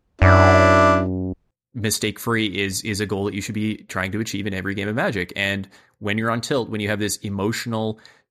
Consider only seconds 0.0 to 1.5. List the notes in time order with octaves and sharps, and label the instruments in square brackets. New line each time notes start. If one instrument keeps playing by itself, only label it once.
[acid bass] F#2 [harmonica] D4 E4